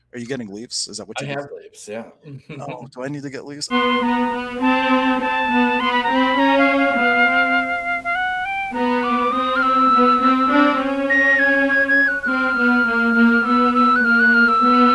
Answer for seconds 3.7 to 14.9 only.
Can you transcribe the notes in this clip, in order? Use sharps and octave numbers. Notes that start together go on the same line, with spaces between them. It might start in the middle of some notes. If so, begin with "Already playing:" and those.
Already playing: B3 C6
B3 A#5
B3
C4 A5
C4 A5
B3
B3 C6
B5
A#5
C4
B5
C#4 A#5
F5
F5
B3
C4
F5
F#5
G5
B3 A#5
D6
C4 D#6
F6
E6
B3
C4
C4 D4
C#4
A#6
G#6
G#6
G#6
F#6
F#6
C4 F6
B3
A#3
A#3
B3 E6
E6
F#6
A#3 F6
F#6
F6
E6
B3